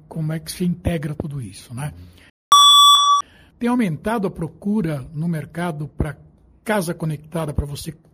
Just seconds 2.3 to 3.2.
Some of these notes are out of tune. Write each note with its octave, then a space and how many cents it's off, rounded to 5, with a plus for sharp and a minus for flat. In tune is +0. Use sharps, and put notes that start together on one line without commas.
D6 -40